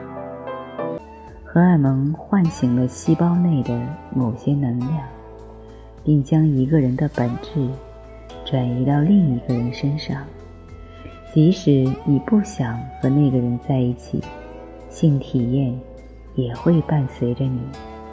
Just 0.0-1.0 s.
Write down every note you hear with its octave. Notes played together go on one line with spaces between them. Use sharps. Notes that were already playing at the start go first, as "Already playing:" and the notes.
Already playing: E2 C3 G3 E5
D5
C5
C3 E3 B3 D5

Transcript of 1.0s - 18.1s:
荷尔蒙唤醒了细胞内的某些能量，并将一个人的本质转移到另一个人身上。即使你不想和那个人在一起，性体验也会伴随着你。